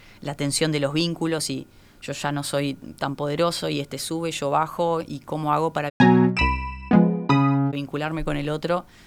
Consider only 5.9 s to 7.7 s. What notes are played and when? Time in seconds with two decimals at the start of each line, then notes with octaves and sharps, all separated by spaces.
6.00 B2 F#3 G#5 A#5
6.37 C2 B5 D7 E7
6.91 F3 G#3 B3
7.29 C#3 B5 D#6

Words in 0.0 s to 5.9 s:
la tensión de los vínculos y yo ya no soy tan poderoso y este sube, yo bajo y cómo hago para